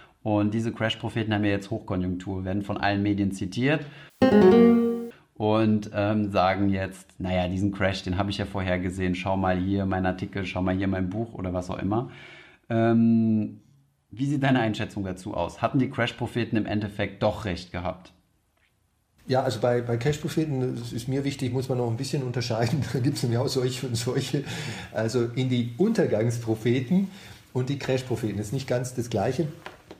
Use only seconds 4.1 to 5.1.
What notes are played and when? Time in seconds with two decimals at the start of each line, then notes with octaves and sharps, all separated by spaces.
4.22 C4
4.32 G#3
4.41 F#3
4.51 A#3